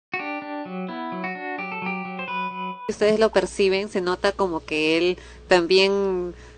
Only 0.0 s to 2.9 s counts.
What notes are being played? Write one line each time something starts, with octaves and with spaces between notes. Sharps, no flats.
F#4
D4 G4
D4
F#3
B3 E4
F#3
F#4
D4
F#3 G4
A4
F#3 G4
F#3
C5
F#3 B4
F#3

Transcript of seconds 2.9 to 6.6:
ustedes lo perciben, se nota como que él también